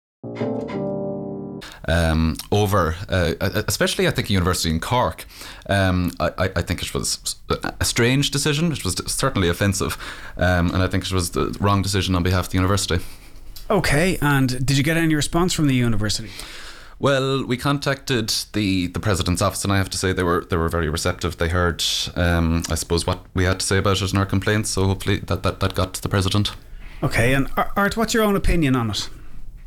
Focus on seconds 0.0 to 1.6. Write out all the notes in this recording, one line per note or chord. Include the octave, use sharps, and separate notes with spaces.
A#1
A#2 A3 C4
D#2
D3 G3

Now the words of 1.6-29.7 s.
um, over uh, especially I think a university in Cork um, I, I think it was a strange decision. It was certainly offensive um, and I think it was the wrong decision on behalf of the university. Okay and did you get any response from the university well, we contacted the, the president's office, and I have to say they were they were very receptive. They heard, um, I suppose, what we had to say about it in our complaints. So hopefully that, that, that got to the president. Okay, and Art, what's your own opinion on it?